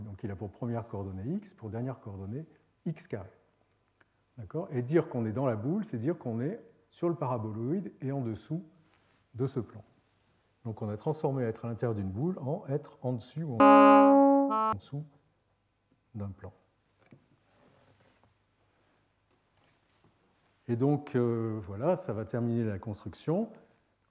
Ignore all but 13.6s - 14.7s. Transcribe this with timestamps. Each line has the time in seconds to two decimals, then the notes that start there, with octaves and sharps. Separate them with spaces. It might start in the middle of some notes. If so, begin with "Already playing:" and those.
Already playing: G#3 C#4
14.50 A3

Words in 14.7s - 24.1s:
dessous d'un plan. Et donc euh, voilà, ça va terminer la construction.